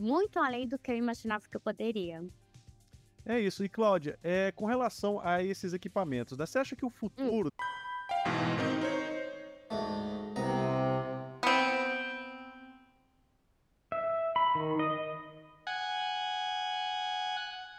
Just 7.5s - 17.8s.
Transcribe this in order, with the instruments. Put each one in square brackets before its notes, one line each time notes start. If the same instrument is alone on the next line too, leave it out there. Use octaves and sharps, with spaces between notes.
[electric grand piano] B5 G6
F5 G5
A1 G#2 B2 E3
D#3 C4 D#4
D#4 C5 C#5
[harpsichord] D2 G#2 A3
[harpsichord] C2 B3 A#5 [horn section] C3
[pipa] B3 C4
[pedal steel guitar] E5
B5
D#3
D#5
[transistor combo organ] F#5 G#5